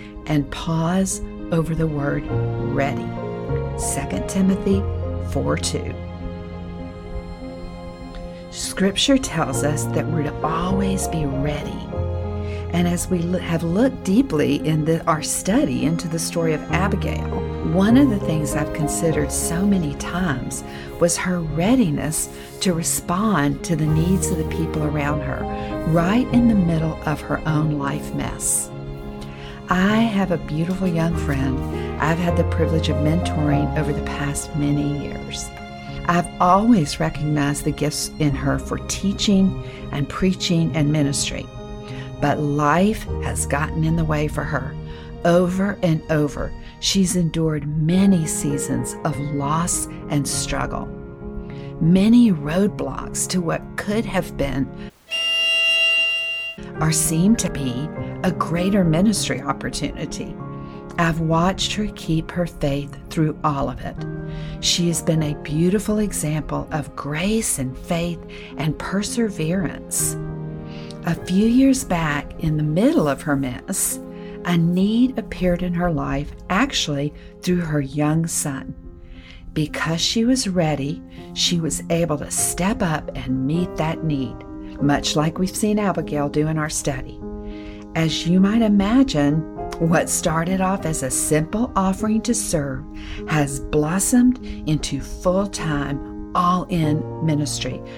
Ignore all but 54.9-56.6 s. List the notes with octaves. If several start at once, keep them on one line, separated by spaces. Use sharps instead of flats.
E5 F7